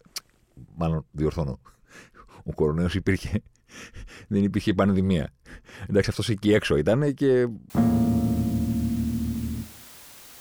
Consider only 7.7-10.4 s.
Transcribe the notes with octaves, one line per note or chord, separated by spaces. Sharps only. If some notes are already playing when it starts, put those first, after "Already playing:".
D#1 E2 A2 A#3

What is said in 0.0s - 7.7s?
Μάλλον διορθώνω. Ο κορονοϊός υπήρχε. Δεν υπήρχε πανδημία. Εντάξει, αυτός εκεί έξω ήταν και